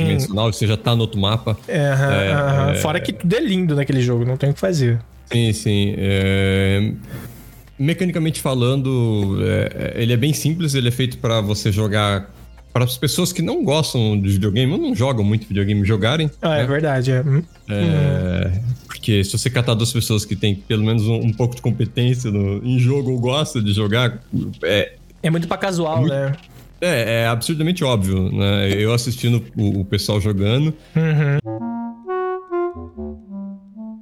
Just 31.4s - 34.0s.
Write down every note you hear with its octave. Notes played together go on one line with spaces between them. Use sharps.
A2
A#3
F#4
F4
E2
D2
G3
A3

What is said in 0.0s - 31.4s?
dimensional e você já tá no outro mapa. É, É, é. Fora que tudo é lindo naquele jogo, não tem o que fazer. Sim, sim. é, Mecanicamente falando, é, ele é bem simples, ele é feito pra você jogar. Para as pessoas que não gostam de videogame, ou não jogam muito videogame, jogarem. Ah, é né? verdade, é. Hum. É, Porque se você catar duas pessoas que têm pelo menos um, um pouco de competência no- em jogo ou gosta de jogar, é, É muito pra casual, Muito- né? É, é absurdamente óbvio, né? Eu assistindo o, o pessoal jogando, Uhum.